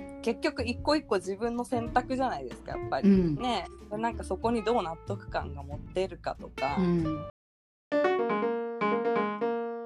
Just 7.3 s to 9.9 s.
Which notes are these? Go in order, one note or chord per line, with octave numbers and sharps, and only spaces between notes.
D4
F#4
A#3
G#3
A#3
G#3
A#3
A#3
G#3
A#3